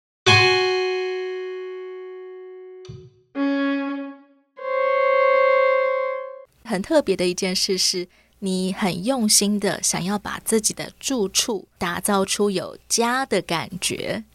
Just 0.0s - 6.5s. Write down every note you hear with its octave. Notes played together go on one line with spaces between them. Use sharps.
F#4 G#5 C6
C#4
C5 C#5